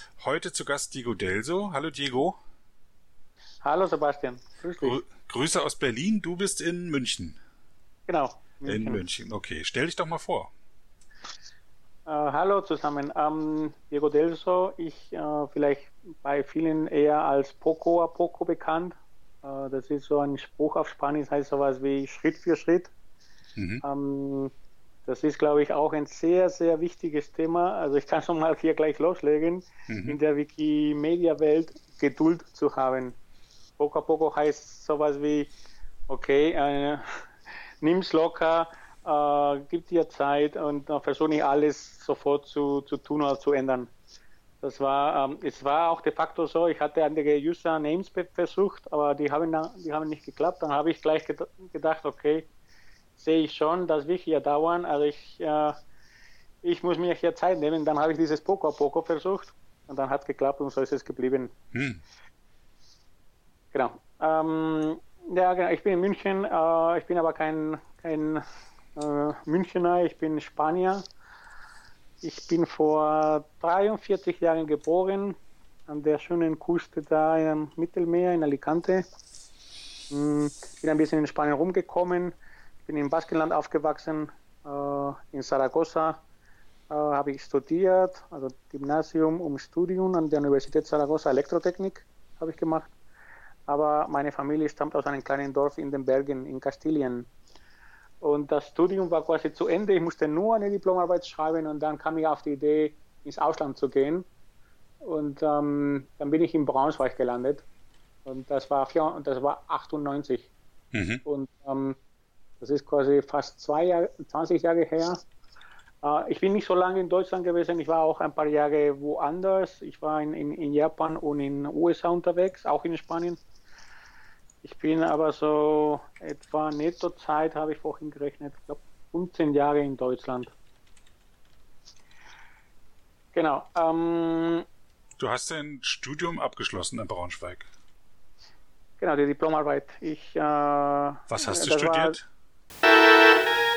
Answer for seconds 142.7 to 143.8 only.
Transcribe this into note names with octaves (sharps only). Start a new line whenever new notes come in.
E4 F#4 A4 A#4 E5 G5
A#4 G#5